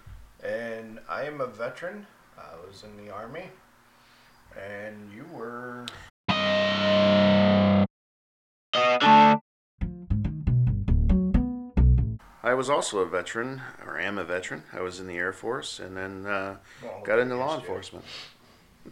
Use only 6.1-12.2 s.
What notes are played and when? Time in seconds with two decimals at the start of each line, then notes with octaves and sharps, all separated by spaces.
6.29 G2 D#5
8.75 B3 D#5
9.02 D3 A3 D4 A5
9.81 F3
10.10 G#2
10.24 D#3
10.47 B2
10.67 G1
10.88 D1
11.09 F#3
11.34 B3
11.77 B1
11.98 A1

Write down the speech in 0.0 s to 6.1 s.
and I am a veteran. I was in the army, and you were.